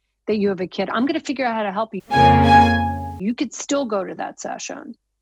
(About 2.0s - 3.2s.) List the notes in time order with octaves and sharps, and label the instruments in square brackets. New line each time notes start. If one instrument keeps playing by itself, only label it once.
[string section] F2 C#3 A#3 G#5
G#5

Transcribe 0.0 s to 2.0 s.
that you have a kid. I'm going to figure out how to help you.